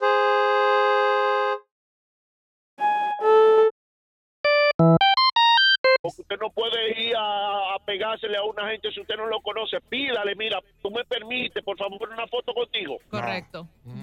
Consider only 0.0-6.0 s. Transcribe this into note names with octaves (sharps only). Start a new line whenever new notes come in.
G#4 C5
G#5
A4
D5
E3
G5
C6
A#5
G6
C5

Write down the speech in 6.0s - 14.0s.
Porque usted no puede ir a, a pegársele a una gente si usted no lo conoce. Pídale, mira, tú me permites, por favor, una foto contigo. Correcto.